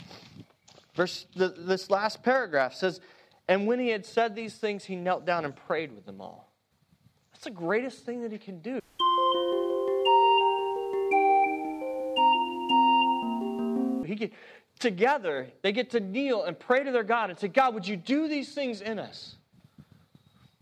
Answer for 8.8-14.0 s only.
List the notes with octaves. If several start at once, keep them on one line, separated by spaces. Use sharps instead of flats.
F4 C6
C5
F4
G4
C5
G4
G4 A#5
A#4
G5
G4
A#4
G4
D#4 G5
A#4
D#4
D#4
C5
D#4
C4 A#5
F4
C4
C4 A#5
F4
G5
A#3
G4
A#3
C4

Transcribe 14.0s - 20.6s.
He can, together, they get to kneel and pray to their God and say, God, would you do these things in us?